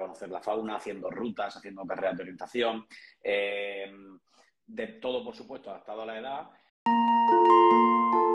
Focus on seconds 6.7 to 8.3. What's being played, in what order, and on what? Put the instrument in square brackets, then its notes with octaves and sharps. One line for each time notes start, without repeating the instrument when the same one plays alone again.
[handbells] A#3 A#5
A#5
F4 A4 A#5
A#5
C6
A#3 C6
F4 A4 A5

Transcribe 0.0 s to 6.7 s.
conocer la fauna, haciendo rutas, haciendo carreras de orientación, eh, de todo, por supuesto, adaptado a la edad.